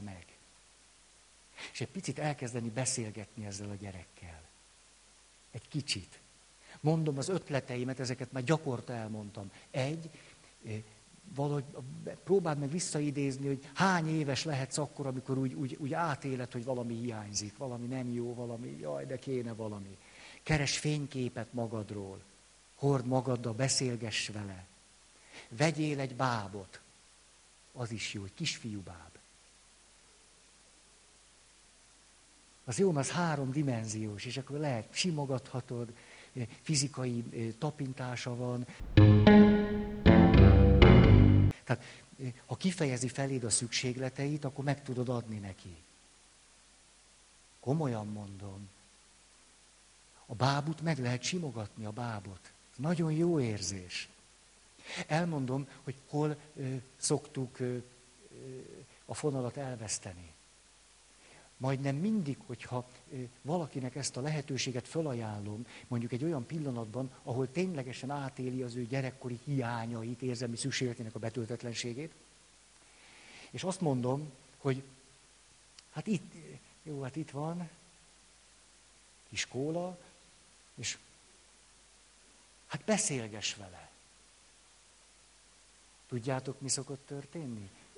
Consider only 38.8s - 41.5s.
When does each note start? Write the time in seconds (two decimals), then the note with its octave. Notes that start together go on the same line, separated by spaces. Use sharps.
38.97 G#2
39.27 G#3
40.06 F2 A2
40.34 C#2 G2
40.82 B1 F2 A2
41.04 G1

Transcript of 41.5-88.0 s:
Tehát ha kifejezi feléd a szükségleteit, akkor meg tudod adni neki. Komolyan mondom. A bábut meg lehet simogatni, a bábot. Nagyon jó érzés. Elmondom, hogy hol ö, szoktuk ö, a fonalat elveszteni. Majdnem mindig, hogyha valakinek ezt a lehetőséget felajánlom, mondjuk egy olyan pillanatban, ahol ténylegesen átéli az ő gyerekkori hiányait, érzelmi szükségletének a betöltetlenségét, és azt mondom, hogy hát itt, jó, hát itt van iskola, és hát beszélges vele. Tudjátok, mi szokott történni?